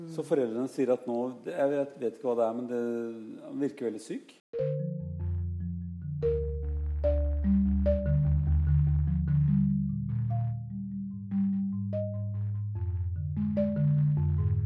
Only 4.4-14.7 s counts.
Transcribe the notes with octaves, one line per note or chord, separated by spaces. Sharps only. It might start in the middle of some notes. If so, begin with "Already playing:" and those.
A#4
D3 C5
F3
F2
F2
F3
F3
F3
D3
D2 A#4
D2
D2
D2
D2 D5
D2
G3
D2
D#2 D5
D3
D#2
D#2
D3
D#2
F3
D3
G3
G3
A#2
A#2
A#2 F5
A#2
G3
G3
G#2
G3
G3
G#2
G#2 D#5
G#2
G#2
G#2
F2
F2
D3
G#3
G#3 D5
D3
D3
F2
G#2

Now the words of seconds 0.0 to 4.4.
Så foreldrene sier at nå Jeg vet, vet ikke hva det er, men det virker veldig syk?